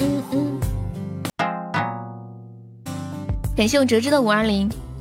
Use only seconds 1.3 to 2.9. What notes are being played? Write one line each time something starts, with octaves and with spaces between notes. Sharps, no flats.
F3 G#3 C4
A#2 F#3 B3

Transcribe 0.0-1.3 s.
嗯。